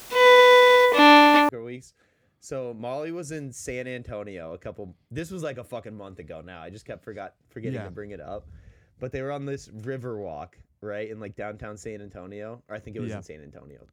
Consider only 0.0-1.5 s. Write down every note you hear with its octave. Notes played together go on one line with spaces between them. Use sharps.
B4
D4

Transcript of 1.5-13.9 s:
for weeks. So Molly was in San Antonio a couple. This was like a fucking month ago now. I just kept forgot forgetting Yeah. to bring it up, but they were on this river walk right in like downtown San Antonio, or I think it was Yeah. in San Antonio.